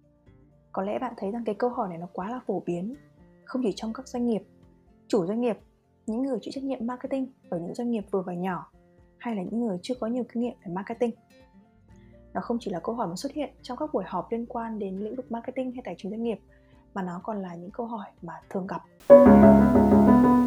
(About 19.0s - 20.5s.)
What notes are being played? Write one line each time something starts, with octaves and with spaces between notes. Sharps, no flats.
B3 C#5
C#2
C#2 E5
B3
C#2
C#2
B3
B3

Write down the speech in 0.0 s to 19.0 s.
Có lẽ bạn thấy rằng cái câu hỏi này nó quá là phổ biến Không chỉ trong các doanh nghiệp. Chủ doanh nghiệp, những người chịu trách nhiệm marketing ở những doanh nghiệp vừa và nhỏ Hay là những người chưa có nhiều kinh nghiệm về marketing? Nó không chỉ là câu hỏi mà xuất hiện trong các buổi họp liên quan đến lĩnh vực marketing hay tài chính doanh nghiệp Mà nó còn là những câu hỏi mà thường gặp